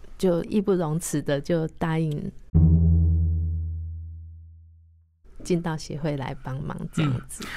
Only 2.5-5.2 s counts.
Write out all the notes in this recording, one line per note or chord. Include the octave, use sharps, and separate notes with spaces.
E2 D#3